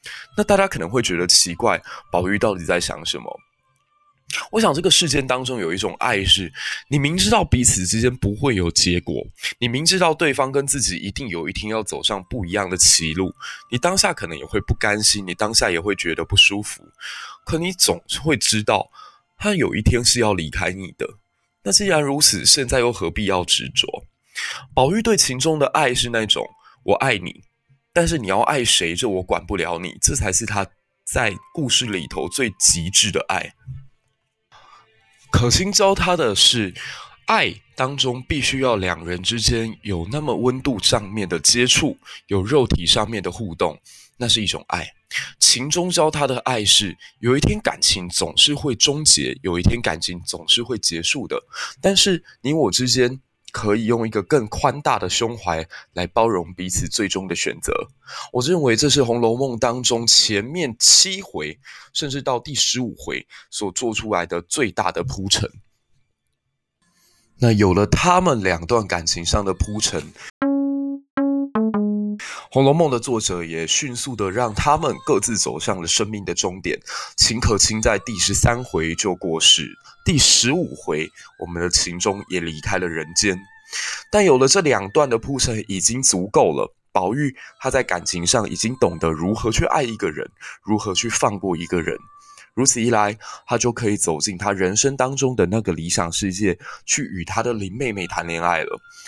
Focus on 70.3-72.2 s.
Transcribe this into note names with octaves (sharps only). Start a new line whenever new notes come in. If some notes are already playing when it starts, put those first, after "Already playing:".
C#4
C#4
A3
G#3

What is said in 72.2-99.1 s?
《红楼梦》的作者也迅速的让他们各自走向了生命的终点。秦可卿在第十三回就过世，第十五回我们的秦钟也离开了人间。但有了这两段的铺陈已经足够了。宝玉他在感情上已经懂得如何去爱一个人，如何去放过一个人。如此一来，他就可以走进他人生当中的那个理想世界，去与他的林妹妹谈恋爱了，